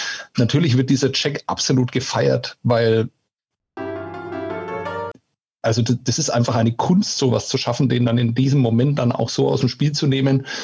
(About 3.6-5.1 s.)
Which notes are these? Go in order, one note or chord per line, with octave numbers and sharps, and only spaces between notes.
G2 E4 G4
F4
E3
F4
G2
E4 G4
F3 F4 A4
A4 C#5
G2
A#4 D5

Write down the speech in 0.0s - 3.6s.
Natürlich wird dieser Check absolut gefeiert, weil